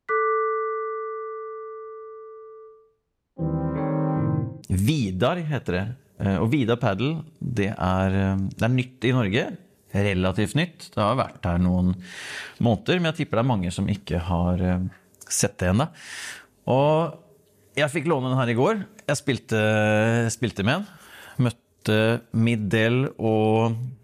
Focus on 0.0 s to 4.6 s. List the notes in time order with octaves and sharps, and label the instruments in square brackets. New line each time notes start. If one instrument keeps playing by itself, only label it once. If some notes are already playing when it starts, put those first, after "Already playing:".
[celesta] A4 D6 F#6 B6
[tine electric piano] D#2 D#3 E3 [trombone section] G3 C4
[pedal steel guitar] D#3 [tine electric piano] A4 C#5
[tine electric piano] F#2 A2 C3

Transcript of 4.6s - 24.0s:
Vidar heter det. Eh, og Vidar Paddle, det er, eh, det er nytt i Norge. Relativt nytt. Det har vært her noen måneder, men jeg tipper det er mange som ikke har eh, sett det ennå. Og jeg fikk låne den her i går. Jeg spilte, spilte med den. Møtte Middel og